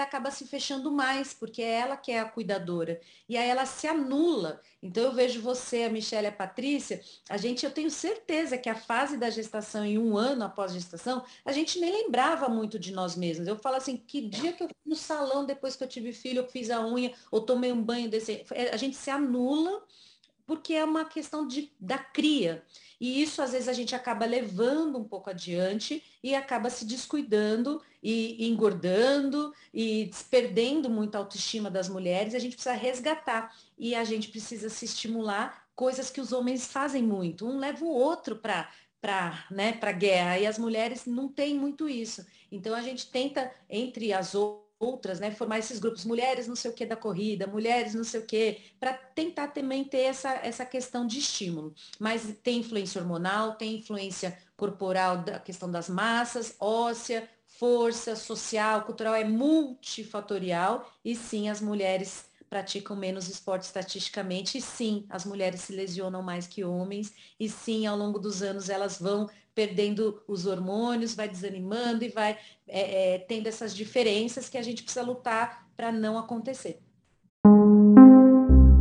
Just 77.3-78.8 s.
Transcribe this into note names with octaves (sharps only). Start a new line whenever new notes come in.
G#3
C4
C2